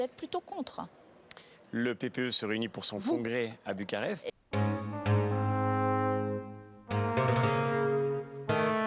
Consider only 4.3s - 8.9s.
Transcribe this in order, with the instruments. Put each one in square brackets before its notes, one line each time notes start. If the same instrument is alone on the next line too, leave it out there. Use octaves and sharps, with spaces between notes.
[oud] G#2 [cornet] C#4
[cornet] D4
[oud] G#2
[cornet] C4
[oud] G#2 [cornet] A#3
[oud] C3
B2
C3
C#3
[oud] D#3 [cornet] A3